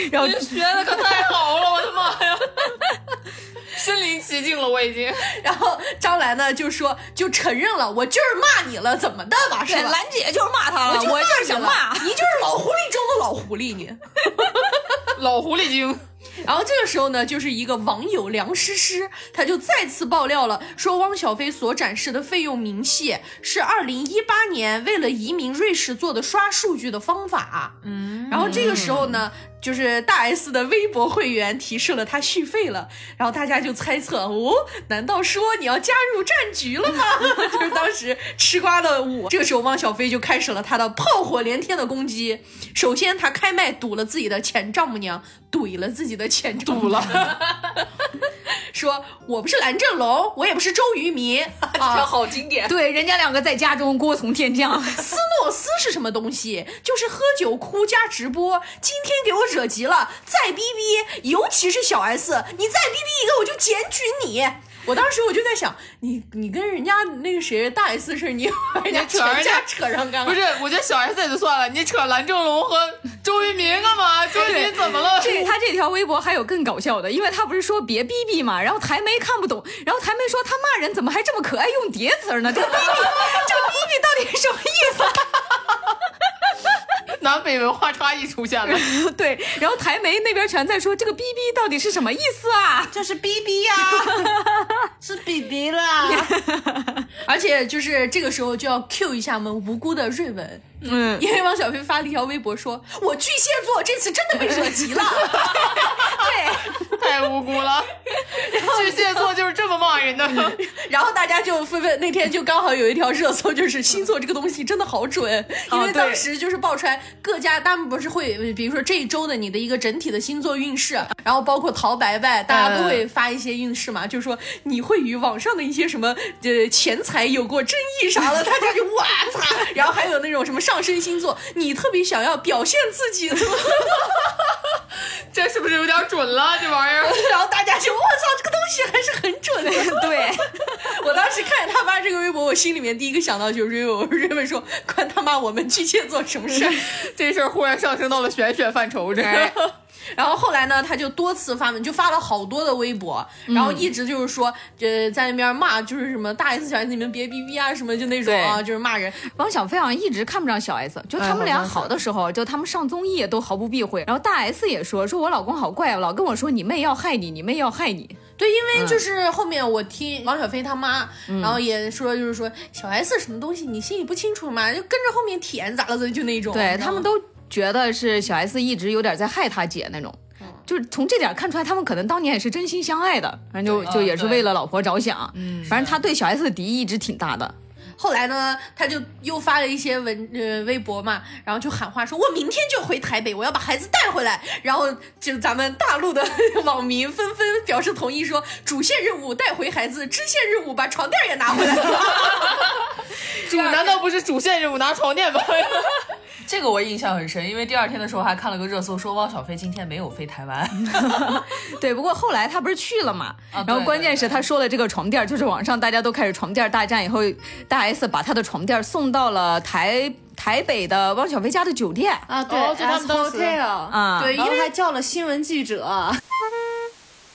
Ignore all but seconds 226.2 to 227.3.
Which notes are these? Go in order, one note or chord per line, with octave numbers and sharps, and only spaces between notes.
C6
A4
A#4